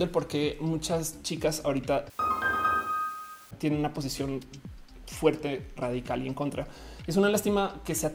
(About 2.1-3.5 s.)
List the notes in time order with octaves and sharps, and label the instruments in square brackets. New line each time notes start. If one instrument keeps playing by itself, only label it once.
[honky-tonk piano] D#6
C6
G6
D#6
D#6